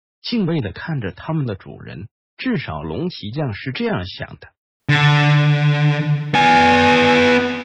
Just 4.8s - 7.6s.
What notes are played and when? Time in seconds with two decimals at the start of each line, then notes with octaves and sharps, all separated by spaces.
4.89 D3
6.34 B3 G#5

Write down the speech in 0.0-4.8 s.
敬畏的看着他们的主人。至少龙骑将是这样想的。